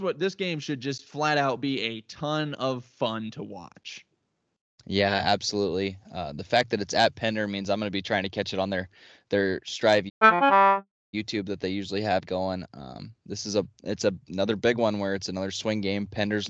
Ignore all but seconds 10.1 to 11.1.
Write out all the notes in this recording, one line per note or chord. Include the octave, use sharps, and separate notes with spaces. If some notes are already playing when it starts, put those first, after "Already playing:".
A3
F3
C#4
G3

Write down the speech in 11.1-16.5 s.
YouTube that they usually have going. Um, this is a it's a, another big one where it's another swing game. Pender's